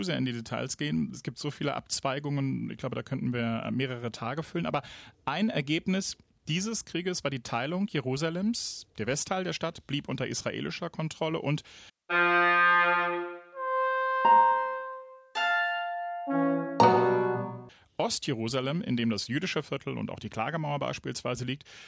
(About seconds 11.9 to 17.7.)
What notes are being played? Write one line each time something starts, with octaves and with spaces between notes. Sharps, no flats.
F3
C5
A#5
F5 A5
E3 C#4
B2 F#3 G3 B3 A#5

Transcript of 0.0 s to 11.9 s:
sehr in die Details gehen. Es gibt so viele Abzweigungen. Ich glaube, da könnten wir mehrere Tage füllen. Aber ein Ergebnis dieses Krieges war die Teilung Jerusalems. Der Westteil der Stadt blieb unter israelischer Kontrolle und